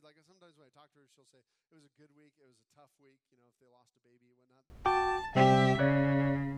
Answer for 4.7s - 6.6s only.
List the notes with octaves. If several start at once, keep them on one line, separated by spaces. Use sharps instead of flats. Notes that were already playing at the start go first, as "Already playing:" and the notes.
F#4 G5 A5 D6
C3 G3 C4 G4 E5
C#3 C#5 D5 F#6